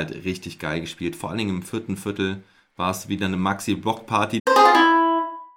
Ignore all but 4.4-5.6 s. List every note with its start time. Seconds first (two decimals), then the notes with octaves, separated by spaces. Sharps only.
4.47 C5
4.56 G#4
4.65 F4
4.75 E4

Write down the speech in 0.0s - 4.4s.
halt richtig geil gespielt. Vor allen Dingen im vierten Viertel war es wieder eine Maxi-Block-Party,